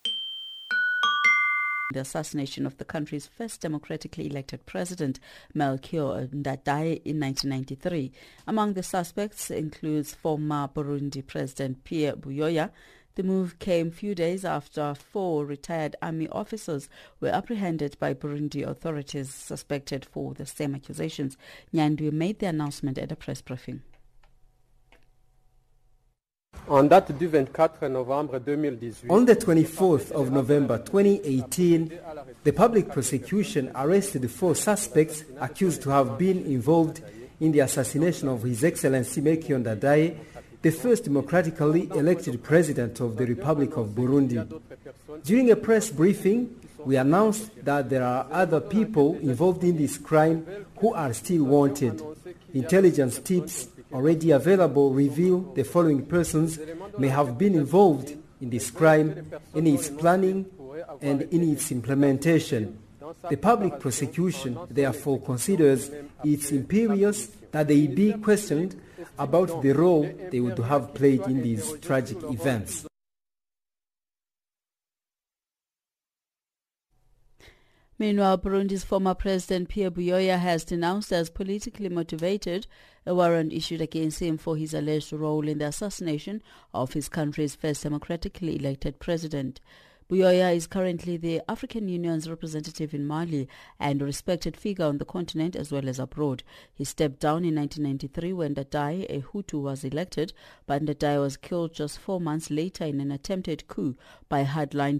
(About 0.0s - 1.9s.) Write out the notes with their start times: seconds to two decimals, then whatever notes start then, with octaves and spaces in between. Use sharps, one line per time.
0.05 G7
0.71 F#6
1.03 D6
1.25 C7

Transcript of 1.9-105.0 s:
the assassination of the country's first democratically elected president, Melchior Ndadaye, in 1993. Among the suspects includes former Burundi President Pierre Buyoya, the move came few days after four retired army officers were apprehended by Burundi authorities suspected for the same accusations. Nyandwi made the announcement at a press briefing. On date du 24 novembre 2018, On the 24th of November 2018, the public prosecution arrested four suspects accused to have been involved in the assassination of His Excellency Melchior Ndadaye, the first democratically elected president of the Republic of Burundi. During a press briefing, we announced that there are other people involved in this crime who are still wanted. Intelligence tips already available reveal the following persons may have been involved in this crime, in its planning and in its implementation. The public prosecution therefore considers it's imperious that they be questioned about the role they would have played in these tragic events. Meanwhile, Burundi's former president Pierre Buyoya has denounced as politically motivated a warrant issued against him for his alleged role in the assassination of his country's first democratically elected president. Buyoya is currently the African Union's representative in Mali and a respected figure on the continent as well as abroad. He stepped down in 1993 when Ndadaye, a Hutu, was elected, but Ndadaye was killed just four months later in an attempted coup by hardline